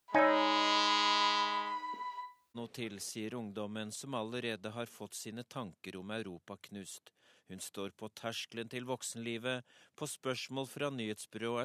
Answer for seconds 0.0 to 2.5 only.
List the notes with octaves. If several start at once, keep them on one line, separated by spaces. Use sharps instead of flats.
G#3 D#4 C#5 D5 G#5 B5 E6